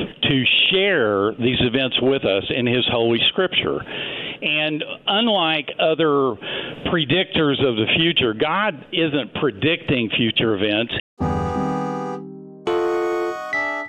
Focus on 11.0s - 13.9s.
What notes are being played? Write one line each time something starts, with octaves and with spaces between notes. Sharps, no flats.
G1 E2 B3 G4 G#4
D#3 G3 C4
F4 A4 D#5 F#5 C#6
D4 G#4 E5 B6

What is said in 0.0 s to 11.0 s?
to share these events with us in His Holy Scripture. And unlike other predictors of the future, God isn't predicting future events.